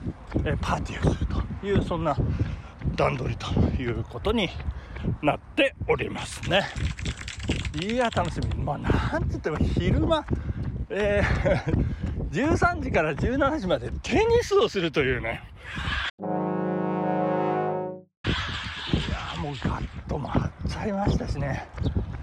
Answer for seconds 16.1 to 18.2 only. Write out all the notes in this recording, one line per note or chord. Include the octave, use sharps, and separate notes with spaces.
G#2 D#3 F#3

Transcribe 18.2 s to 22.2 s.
いやもうガッと回っちゃいましたしね。